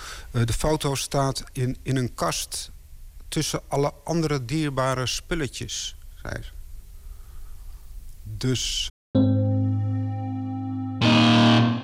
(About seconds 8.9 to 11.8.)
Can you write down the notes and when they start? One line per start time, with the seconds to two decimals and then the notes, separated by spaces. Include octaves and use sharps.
9.15 G#2 C4
11.01 A#2 D#4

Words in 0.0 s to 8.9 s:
eh, de foto staat in, in een kast tussen alle andere dierbare spulletjes, zei ze. Dus